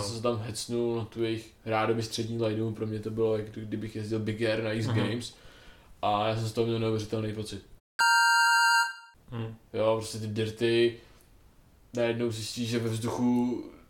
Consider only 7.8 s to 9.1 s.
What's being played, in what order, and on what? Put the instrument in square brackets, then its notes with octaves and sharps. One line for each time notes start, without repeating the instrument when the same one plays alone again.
[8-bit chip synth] A#5 F6 G6